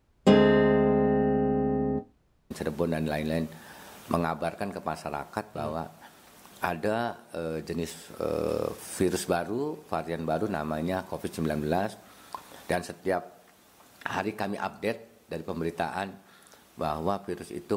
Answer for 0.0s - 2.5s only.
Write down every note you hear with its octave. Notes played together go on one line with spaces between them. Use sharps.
D2 G#3 C4